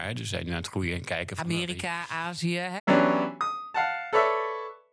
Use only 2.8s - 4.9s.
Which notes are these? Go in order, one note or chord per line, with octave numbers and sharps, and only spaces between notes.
E3 F#3 B3 C#4 D4 G4
D#6
F5 F#5 A5
A4 B4 C#5 D5 E5